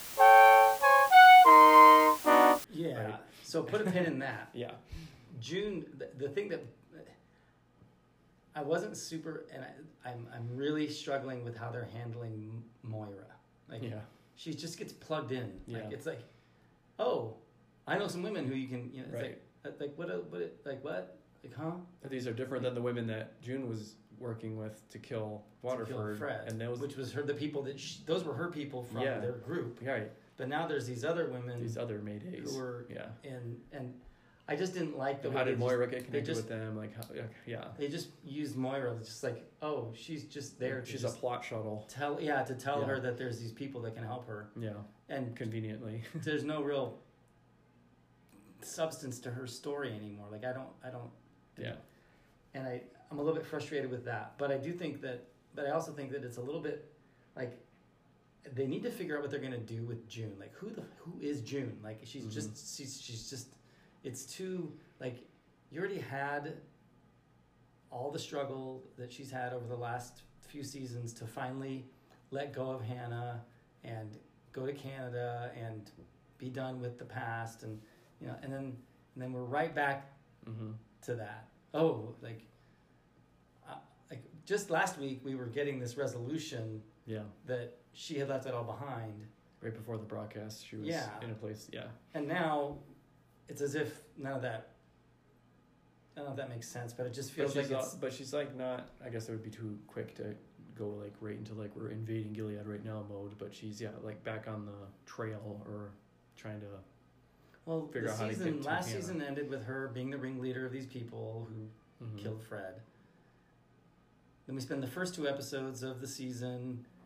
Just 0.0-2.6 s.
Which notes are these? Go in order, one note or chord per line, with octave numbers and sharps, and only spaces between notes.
A4 C#5 G5
C5 C#5 G#5 C#6
F#5
D#4 A#4 C6
B3 D4 D#4 F#4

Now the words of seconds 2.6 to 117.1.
yeah. Right. So put a pin in that. Yeah, June, the, the thing that I wasn't super, and I, I'm I'm really struggling with how they're handling Moira. Like, yeah, she just gets plugged in. Yeah. Like it's like, oh, I know some women who you can, you know, it's Right. like, like what, uh, what, like what, like huh? but these are different than the women that June was working with to kill To kill Waterford, Fred, and those which was her the people that she, those were her people from Yeah. their group. Yeah, right But now there's these other women these other Maydays. who were yeah. and and I just didn't like the way did just- get connected just- with them? Like, how, yeah, They just used Moira, just like, oh, she's just there. to she's just a plot shuttle. tell, yeah, to tell Yeah. her that there's these people that can help her, Yeah, and conveniently. there's no real substance to her story anymore. Like I don't, I don't, yeah, and I, I'm a little bit frustrated with that. But I do think that, but I also think that it's a little bit like they need to figure out what they're gonna do with June. Like who the who is June? Like she's Mhm. just she's she's just it's too like you already had all the struggle that she's had over the last few seasons to finally let go of Hannah and go to Canada and be done with the past and you know and then and then we're right back mm-hmm. to that. Oh, like, uh, like just last week we were getting this resolution yeah. that she had left it all behind, Right before the broadcast, she was Yeah. in a place. Yeah, and now it's as if none of that. I don't know if that makes sense, but it just feels like it's not, but she's like not. I guess it would be too quick to go like right into like we're invading Gilead right now mode. But she's yeah like back on the trail or trying to Well, Figure the out how to get season to last Hannah. season ended with her being the ringleader of these people who Mhm. killed Fred. Then we spend the first two episodes of the season